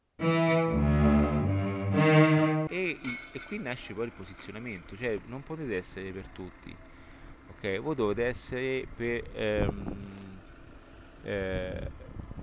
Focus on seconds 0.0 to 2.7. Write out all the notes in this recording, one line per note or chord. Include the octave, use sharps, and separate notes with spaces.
E3
D2
G2
D#3